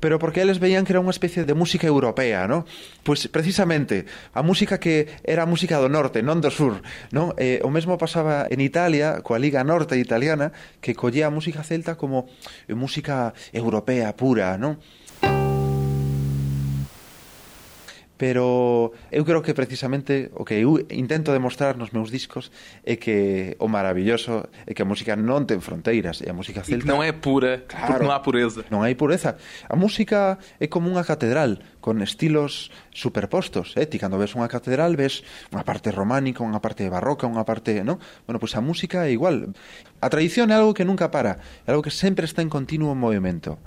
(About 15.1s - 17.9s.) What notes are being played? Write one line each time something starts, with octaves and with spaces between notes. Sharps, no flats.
C#2 G#2 G4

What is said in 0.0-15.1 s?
Pero porque eles veían que era unha especie de música europea, ¿no? Pois precisamente a música que era a música do norte, non do sur, non? Eh, o mesmo pasaba en Italia, coa Liga Norte italiana, que collía a música celta como eh, música europea pura, non?